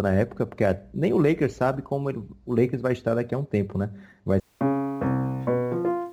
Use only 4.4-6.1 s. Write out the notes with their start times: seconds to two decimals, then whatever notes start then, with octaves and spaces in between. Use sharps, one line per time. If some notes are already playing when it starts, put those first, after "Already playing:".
4.61 C#3
5.01 C2
5.47 B2
5.72 F3
5.85 F4